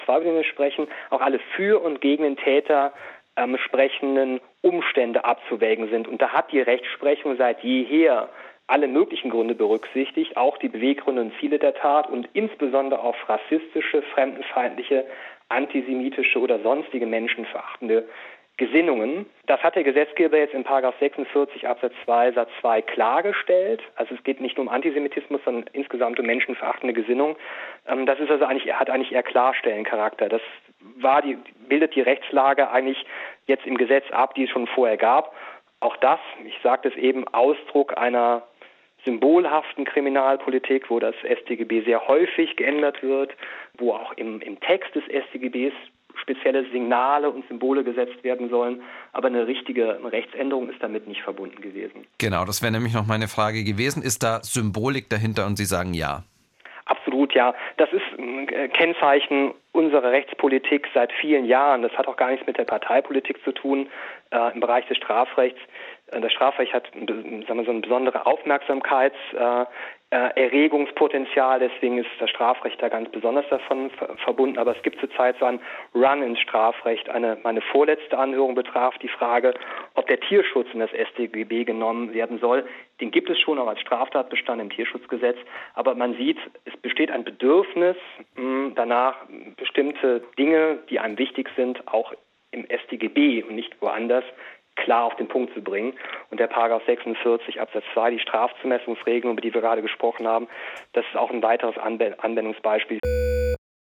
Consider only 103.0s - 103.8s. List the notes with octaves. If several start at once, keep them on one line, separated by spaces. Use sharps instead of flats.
D2 B4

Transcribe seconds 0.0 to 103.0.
2, über den wir sprechen, auch alle für und gegen den Täter ähm, sprechenden Umstände abzuwägen sind. Und da hat die Rechtsprechung seit jeher alle möglichen Gründe berücksichtigt, auch die Beweggründe und Ziele der Tat und insbesondere auf rassistische, fremdenfeindliche, antisemitische oder sonstige menschenverachtende Gesinnungen. Das hat der Gesetzgeber jetzt in Paragraph 46 Absatz 2 Satz 2 klargestellt. Also es geht nicht nur um Antisemitismus, sondern insgesamt um menschenverachtende Gesinnung. Ähm, das ist also eigentlich, hat eigentlich eher Klarstellencharakter. Das war die, bildet die Rechtslage eigentlich jetzt im Gesetz ab, die es schon vorher gab. Auch das, ich sagte es eben, Ausdruck einer symbolhaften Kriminalpolitik, wo das StGB sehr häufig geändert wird, wo auch im, im Text des StGBs spezielle Signale und Symbole gesetzt werden sollen. Aber eine richtige Rechtsänderung ist damit nicht verbunden gewesen. Genau, das wäre nämlich noch meine Frage gewesen. Ist da Symbolik dahinter und Sie sagen ja? Absolut, ja. Das ist ein äh, Kennzeichen unserer Rechtspolitik seit vielen Jahren. Das hat auch gar nichts mit der Parteipolitik zu tun äh, im Bereich des Strafrechts. Äh, das Strafrecht hat sagen wir, so eine besondere Aufmerksamkeits, äh, äh, Erregungspotenzial, deswegen ist das Strafrecht da ganz besonders davon verbunden. Aber es gibt zurzeit so ein Run ins Strafrecht. Eine, meine vorletzte Anhörung betraf die Frage, ob der Tierschutz in das StGB genommen werden soll. Den gibt es schon auch als Straftatbestand im Tierschutzgesetz. Aber man sieht, es besteht ein Bedürfnis mh, danach, bestimmte Dinge, die einem wichtig sind, auch im StGB und nicht woanders klar auf den Punkt zu bringen. Und der Paragraph 46 Absatz 2, die Strafzumessungsregelung, über die wir gerade gesprochen haben, das ist auch ein weiteres Anwendungsbeispiel